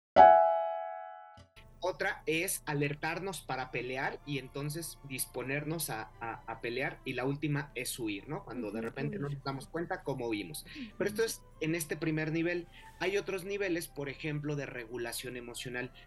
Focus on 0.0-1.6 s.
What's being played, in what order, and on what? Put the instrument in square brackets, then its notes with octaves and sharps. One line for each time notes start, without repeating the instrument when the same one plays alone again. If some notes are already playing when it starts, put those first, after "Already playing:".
[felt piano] E5 F#5 G#5